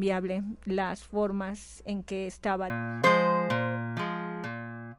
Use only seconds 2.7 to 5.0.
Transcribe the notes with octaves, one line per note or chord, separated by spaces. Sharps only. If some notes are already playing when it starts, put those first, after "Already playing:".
Already playing: A#2
F3 G#3 C5
A#2
F3 G#3
A#2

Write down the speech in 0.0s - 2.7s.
viable las formas en que estaba